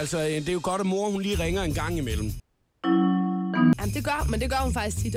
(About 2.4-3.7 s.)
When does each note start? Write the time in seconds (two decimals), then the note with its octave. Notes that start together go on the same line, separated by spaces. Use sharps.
2.84 F#3 C#4 E4
3.54 E3 B3 D#4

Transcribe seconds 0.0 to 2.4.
Altså, øh, det er jo godt, at mor, hun lige ringer en gang imellem.